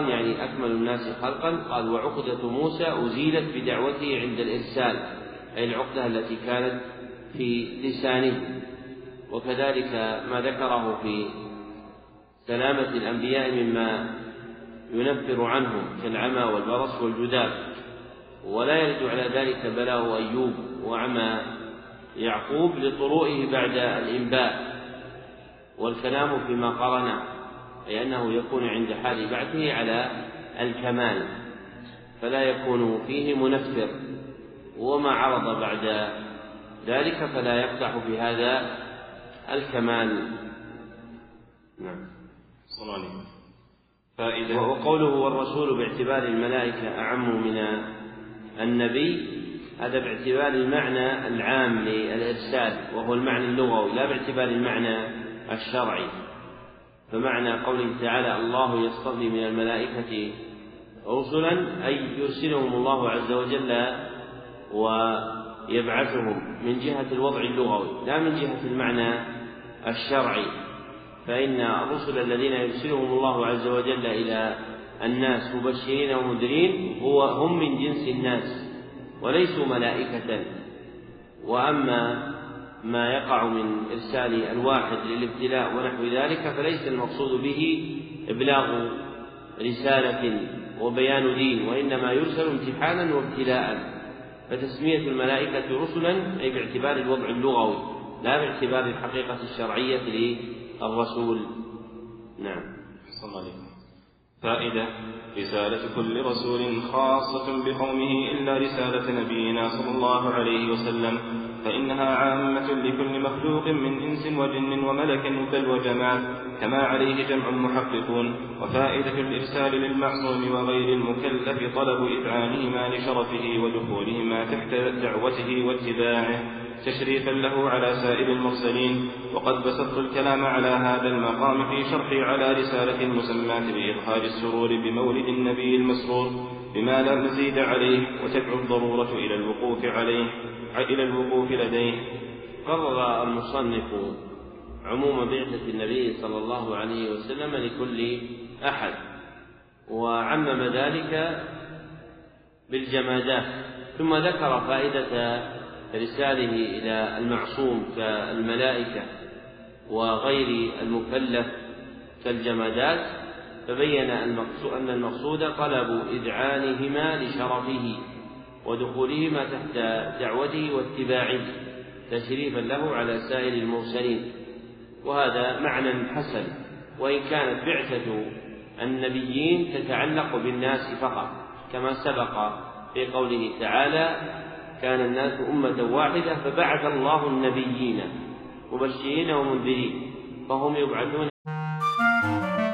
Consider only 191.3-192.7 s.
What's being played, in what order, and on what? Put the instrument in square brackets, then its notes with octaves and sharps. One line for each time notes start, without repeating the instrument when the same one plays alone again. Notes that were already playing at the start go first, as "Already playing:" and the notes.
[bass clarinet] D#3
[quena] D6
[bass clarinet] A#3 [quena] F5
[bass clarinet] G#2 [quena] A5
[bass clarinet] F#3 [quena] D5
[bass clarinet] A3